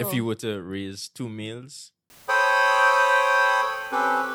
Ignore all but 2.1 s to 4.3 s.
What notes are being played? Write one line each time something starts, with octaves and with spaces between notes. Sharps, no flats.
A4 C5 C#5 G5 B5 D#6
C4 C#4 G4 A4 B4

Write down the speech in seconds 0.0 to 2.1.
if you were to raise two males